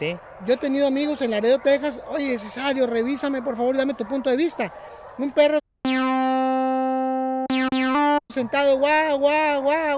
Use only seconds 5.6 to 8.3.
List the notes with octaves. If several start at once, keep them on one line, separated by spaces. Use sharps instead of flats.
C4
C4
C4
D4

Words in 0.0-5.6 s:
sí. Yo he tenido amigos en Laredo, Texas. Oye, Cesario, revísame, por favor, dame tu punto de vista. Un perro